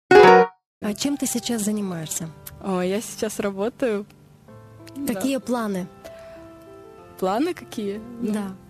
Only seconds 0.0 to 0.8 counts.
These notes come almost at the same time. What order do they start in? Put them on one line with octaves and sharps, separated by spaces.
F#4 G#4 B4 F#3 A#4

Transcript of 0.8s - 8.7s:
а чем ты сейчас занимаешься? О, я сейчас работаю. Какие да. планы? Планы какие? Да.